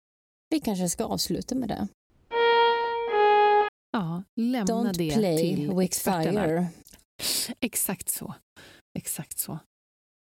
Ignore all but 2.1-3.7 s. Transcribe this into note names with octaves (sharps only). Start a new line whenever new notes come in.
A#4
G#4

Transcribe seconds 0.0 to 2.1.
vi kanske ska avsluta med det.